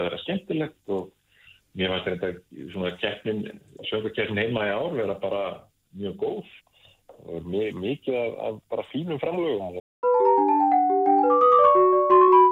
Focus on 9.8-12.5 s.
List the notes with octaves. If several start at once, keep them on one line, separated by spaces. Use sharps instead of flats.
B4 B5
A5
G4
A#5
D4 G#5
A5
D4
G5
D4 F#5
G4
D4 G5
B4 G#5
D6
B4 D#6
D6
D5
C#6
F#4
D5
F#4 C6
C#6
F#4 B5